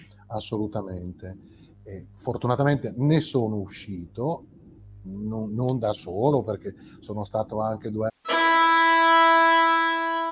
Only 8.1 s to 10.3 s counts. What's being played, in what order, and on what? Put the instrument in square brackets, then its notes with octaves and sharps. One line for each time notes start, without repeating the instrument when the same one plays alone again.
[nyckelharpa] E4 E5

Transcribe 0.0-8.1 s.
assolutamente. E fortunatamente ne sono uscito non, non, da solo perché sono stato anche due